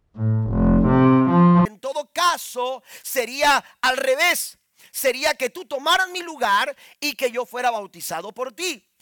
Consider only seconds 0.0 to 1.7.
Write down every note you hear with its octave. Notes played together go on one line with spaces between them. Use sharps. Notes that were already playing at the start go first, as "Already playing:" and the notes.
A2
F1
C3
F3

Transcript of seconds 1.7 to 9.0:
en todo caso sería al revés. Sería que tú tomaras mi lugar y que yo fuera bautizado por ti.